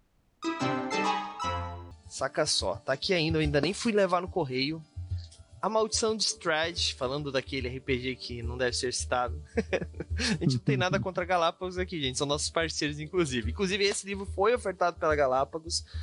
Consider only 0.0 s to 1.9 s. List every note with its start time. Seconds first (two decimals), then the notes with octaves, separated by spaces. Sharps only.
0.43 E4 D#6
0.60 C3 C4 D4 E6
0.91 G3 D#4 A4 A5 E6 C7
1.04 G#5 A#5 B5 C#6 D#6
1.40 F2 B5 E6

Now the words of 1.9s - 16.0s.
Saca só, tá aqui ainda, eu ainda nem fui levar no correio. A Maldição de Strade, falando daquele RPG que não deve ser citado. a gente não tem nada contra Galápagos aqui, gente. São nossos parceiros, inclusive. Inclusive, esse livro foi ofertado pela Galápagos,